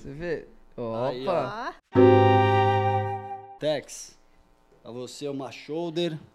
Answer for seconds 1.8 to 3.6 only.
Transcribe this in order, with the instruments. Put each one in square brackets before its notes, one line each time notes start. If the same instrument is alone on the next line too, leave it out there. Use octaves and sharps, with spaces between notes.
[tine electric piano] G#2 C5 [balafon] C4 F#4 B4 [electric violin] G4 A#5 [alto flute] G5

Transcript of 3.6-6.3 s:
Tex, pra você uma shoulder